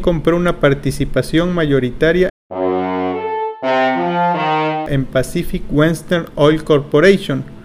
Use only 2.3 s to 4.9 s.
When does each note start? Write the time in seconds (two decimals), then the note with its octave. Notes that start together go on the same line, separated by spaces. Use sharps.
2.51 F#2
3.14 A4
3.63 C3
3.96 F3
4.34 D#3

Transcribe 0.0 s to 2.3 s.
compró una participación mayoritaria